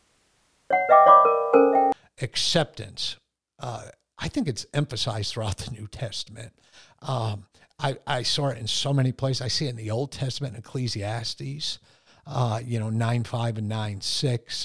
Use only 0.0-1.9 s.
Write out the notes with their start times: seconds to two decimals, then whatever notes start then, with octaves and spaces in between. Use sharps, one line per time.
0.70 C#5 F#5
0.89 B4 D#5 E5 G5 D6
1.06 C#5 D5 F5 B5 D6
1.25 A#4
1.53 C#4 A4 A#4 C5 G#5
1.73 E5 G5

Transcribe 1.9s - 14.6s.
acceptance, uh, I think it's emphasized throughout the New Testament. Um, I, I saw it in so many places. I see it in the Old Testament, Ecclesiastes, uh, you know, 9 5 and 9 6.